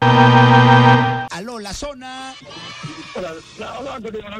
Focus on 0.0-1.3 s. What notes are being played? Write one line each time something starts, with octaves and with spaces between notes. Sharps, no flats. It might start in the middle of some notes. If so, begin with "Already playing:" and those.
B2 A#3 G5